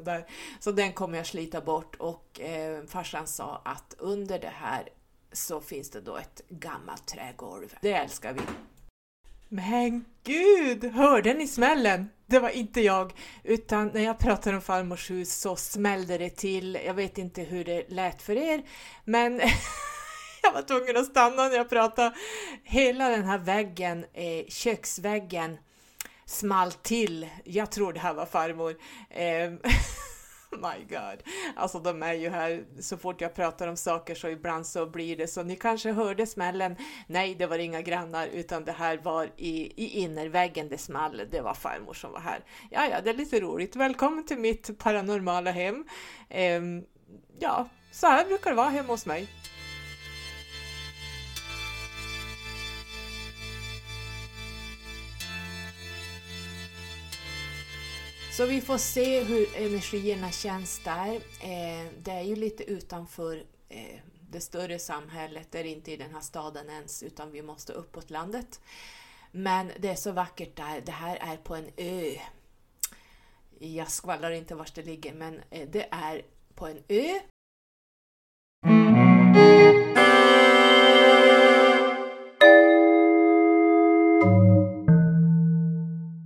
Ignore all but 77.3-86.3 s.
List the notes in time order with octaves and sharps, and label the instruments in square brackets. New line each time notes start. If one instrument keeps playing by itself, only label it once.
[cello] E3 A3
B2 F#3
D#3 G#4
[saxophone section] B3 C4 G4 C5 D5
[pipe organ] E4 G#4 F5 [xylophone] D5 G5
[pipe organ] G#2 F#3
[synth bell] E3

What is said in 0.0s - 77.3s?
där? Så den kommer jag slita bort och eh, farsan sa att under det här så finns det då ett gammalt trägolv. Det älskar vi. Men gud, hörde ni smällen? Det var inte jag, utan när jag pratade om farmors hus så smällde det till. Jag vet inte hur det lät för er, men jag var tvungen att stanna när jag pratade. Hela den här väggen, eh, köksväggen, small till. Jag tror det här var farmor. Eh, My God. Alltså de är ju här så fort jag pratar om saker så ibland så blir det så. Ni kanske hörde smällen. Nej, det var inga grannar utan det här var i, i innerväggen det small. Det var farmor som var här. Ja, ja, det är lite roligt. Välkommen till mitt paranormala hem. Ehm, ja, så här brukar det vara hemma hos mig. Så vi får se hur energierna känns där. Eh, det är ju lite utanför eh, det större samhället, det är inte i den här staden ens, utan vi måste uppåt landet. Men det är så vackert där. Det här är på en ö. Jag skvallrar inte var det ligger, men eh, det är på en ö